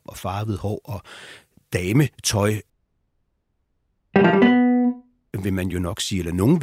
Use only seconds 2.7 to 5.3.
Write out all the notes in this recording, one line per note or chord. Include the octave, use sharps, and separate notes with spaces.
G3
F3
G3
B3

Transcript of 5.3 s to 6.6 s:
vil man jo nok sige, eller nogen